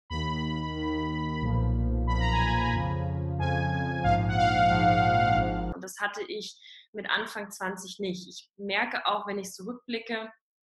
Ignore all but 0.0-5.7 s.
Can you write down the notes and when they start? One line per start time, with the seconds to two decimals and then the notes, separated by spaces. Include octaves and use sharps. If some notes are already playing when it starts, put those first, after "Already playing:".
0.10 D#2 D#3 B5
0.76 D#2 D#3
1.42 B1 A#2 F3
2.07 B1 A#2 F3 B5
2.20 A#5
2.33 G#5
2.46 A#5
2.73 F2 C#3 F3
3.38 F2 C#3 F3 G#5
4.04 A#1 G#2 F3 F5
4.29 F#5
4.38 F5
4.70 A#1 G#2 F3
5.36 G#1 G#2 F3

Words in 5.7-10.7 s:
Und das hatte ich mit Anfang 20 nicht. Ich merke auch, wenn ich zurückblicke,